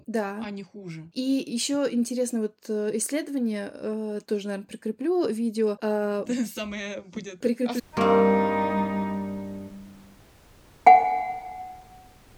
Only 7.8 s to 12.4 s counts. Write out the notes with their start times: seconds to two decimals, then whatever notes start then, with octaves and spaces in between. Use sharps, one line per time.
7.97 G2 G3 A#3 C4 D#4
10.86 F#5 G#5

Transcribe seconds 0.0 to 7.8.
да. а не хуже. И еще интересное вот э, исследование, э, тоже, наверное, прикреплю видео. Э, Самое будет прикреплю...